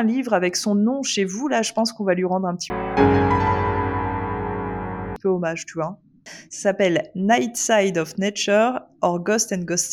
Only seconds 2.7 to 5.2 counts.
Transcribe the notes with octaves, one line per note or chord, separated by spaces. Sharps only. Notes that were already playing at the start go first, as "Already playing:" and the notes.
Already playing: A1 A2 F#3 A3 F#5
G#1 F#2 C#3 G#3 G#5
G#5
B5
A5
B5